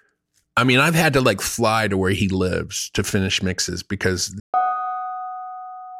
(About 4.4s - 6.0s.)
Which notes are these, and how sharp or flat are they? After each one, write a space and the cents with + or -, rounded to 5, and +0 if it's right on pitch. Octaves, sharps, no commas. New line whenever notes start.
F#5 +0 D#6 +0